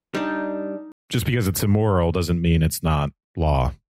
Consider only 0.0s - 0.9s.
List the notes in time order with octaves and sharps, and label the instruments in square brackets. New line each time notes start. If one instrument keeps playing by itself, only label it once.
[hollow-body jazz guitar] G3 D4 [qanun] D#4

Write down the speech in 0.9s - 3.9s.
Just because it's immoral doesn't mean it's not law.